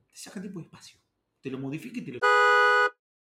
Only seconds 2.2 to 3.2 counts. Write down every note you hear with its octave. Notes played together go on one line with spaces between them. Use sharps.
G#4 B4 F#6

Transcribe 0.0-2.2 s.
te saca tiempo y espacio, te lo modifica y te lo